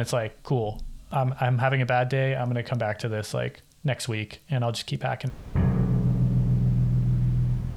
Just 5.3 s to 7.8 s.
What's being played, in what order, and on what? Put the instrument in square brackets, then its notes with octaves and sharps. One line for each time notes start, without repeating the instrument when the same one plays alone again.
[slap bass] E1 C3 F#3